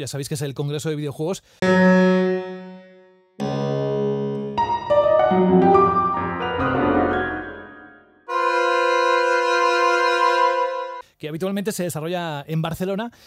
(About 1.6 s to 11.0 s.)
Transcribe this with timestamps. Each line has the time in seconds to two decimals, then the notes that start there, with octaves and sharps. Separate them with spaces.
1.62 F#3
3.40 C#2 G#3
4.58 A#5
4.90 D5
5.04 D#5
5.19 F#5
5.30 F#3
5.49 F2
5.62 G4
5.74 D6
6.14 F2 A#5
6.40 A#4 B4 F#5 F7
6.58 F1 C4 D#6 F6 F#6
6.75 A3 B3 C#4 D4 F4 F#4
6.94 G#3 D#4 F#4
7.09 F6 G6 G#6
8.29 F4 B4 C5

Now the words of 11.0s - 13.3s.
que habitualmente se desarrolla en Barcelona,